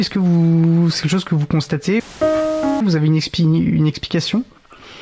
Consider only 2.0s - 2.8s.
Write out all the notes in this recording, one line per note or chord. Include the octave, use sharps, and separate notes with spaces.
D#4
C#4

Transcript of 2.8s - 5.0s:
Vous avez une explication?